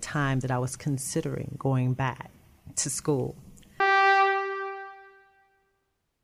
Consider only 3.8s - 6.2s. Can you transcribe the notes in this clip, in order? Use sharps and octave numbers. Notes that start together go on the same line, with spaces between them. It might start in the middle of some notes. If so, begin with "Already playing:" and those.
Already playing: G4